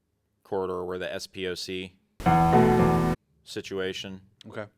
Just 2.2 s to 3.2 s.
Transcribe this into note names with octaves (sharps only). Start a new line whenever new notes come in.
E2
B2 A3
E2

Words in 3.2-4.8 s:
situation Okay.